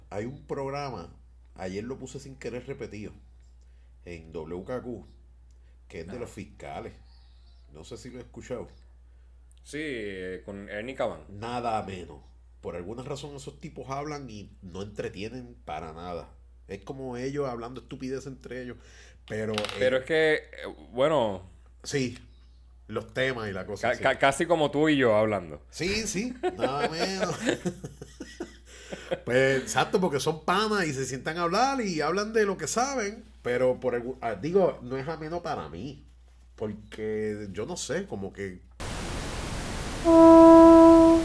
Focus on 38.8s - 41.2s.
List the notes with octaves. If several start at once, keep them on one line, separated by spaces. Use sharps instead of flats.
E4